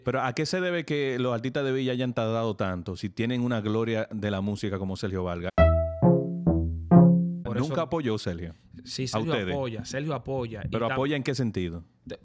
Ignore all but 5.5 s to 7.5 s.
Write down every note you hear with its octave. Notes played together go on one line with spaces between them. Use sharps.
E2 E5
C#3 F3
E2
C#3 F3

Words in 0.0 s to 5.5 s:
Pero ¿a qué se debe que los artistas de Villa hayan tardado tanto si tienen una gloria de la música como Sergio Valga?